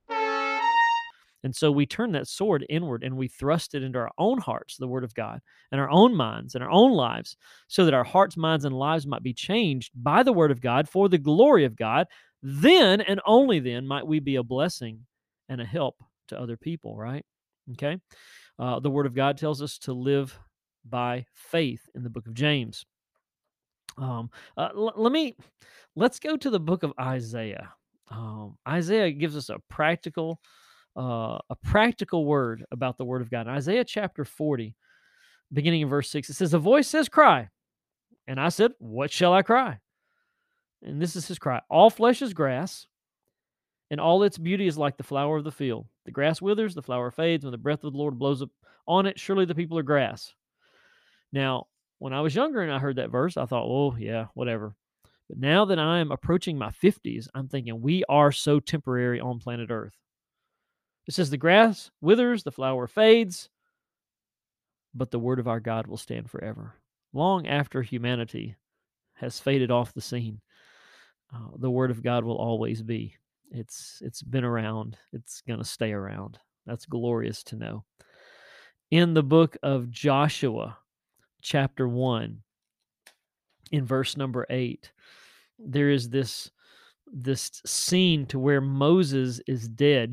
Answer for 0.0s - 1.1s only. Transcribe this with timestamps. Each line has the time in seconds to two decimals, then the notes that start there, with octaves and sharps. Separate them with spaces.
0.11 C#4 A4
0.60 A#5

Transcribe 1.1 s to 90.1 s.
And so we turn that sword inward and we thrust it into our own hearts, the Word of God, and our own minds and our own lives, so that our hearts, minds, and lives might be changed by the Word of God for the glory of God. Then and only then might we be a blessing and a help to other people, right? Okay. Uh, the Word of God tells us to live by faith in the book of James. Um, uh, l- let me let's go to the book of Isaiah. Um, Isaiah gives us a practical, uh, a practical word about the word of God. In Isaiah chapter forty, beginning in verse six, it says, "A voice says, Cry,' and I said, What shall I cry?" And this is his cry: All flesh is grass, and all its beauty is like the flower of the field. The grass withers, the flower fades, when the breath of the Lord blows up on it. Surely the people are grass. Now, when I was younger and I heard that verse, I thought, oh, yeah, whatever. But now that I am approaching my 50s, I'm thinking we are so temporary on planet Earth. It says, the grass withers, the flower fades, but the word of our God will stand forever. Long after humanity has faded off the scene, uh, the word of God will always be. It's it's been around. It's going to stay around. That's glorious to know. In the book of Joshua, chapter 1 in verse number 8 there is this this scene to where Moses is dead.